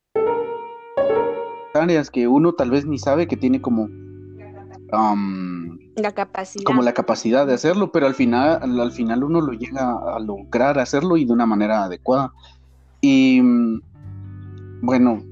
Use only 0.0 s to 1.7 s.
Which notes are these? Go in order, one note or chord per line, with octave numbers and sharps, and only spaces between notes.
A4
A#4
C#5
A4
A#4